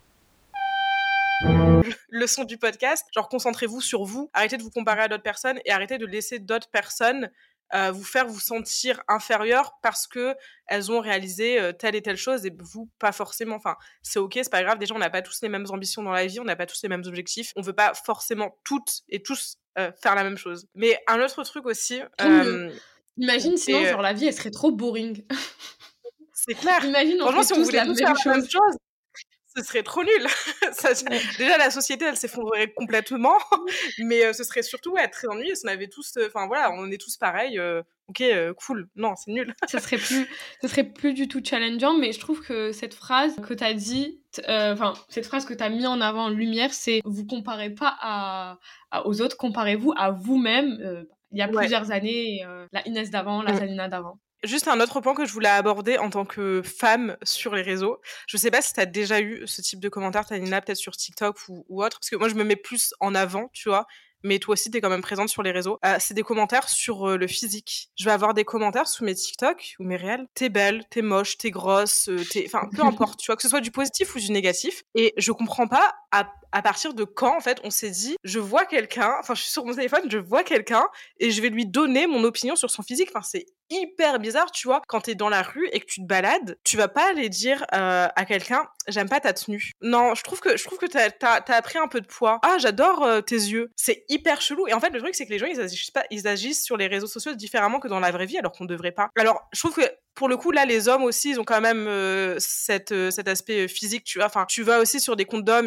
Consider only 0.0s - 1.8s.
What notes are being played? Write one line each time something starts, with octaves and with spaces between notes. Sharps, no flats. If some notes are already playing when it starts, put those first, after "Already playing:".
G5
F2 E3 A#3